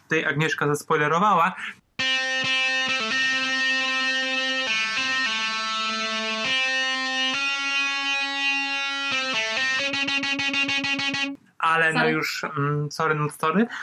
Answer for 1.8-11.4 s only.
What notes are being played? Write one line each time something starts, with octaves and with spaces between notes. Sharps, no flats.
C4
C4
C4
A3
C4
A3
C4
A3
C4
C#4
C4
A3
C4
C#4
C#4
C#4
C#4
C#4
C#4
C#4
C#4
C#4
C#4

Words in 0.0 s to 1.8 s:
tutaj Agnieszka zaspoilerowała,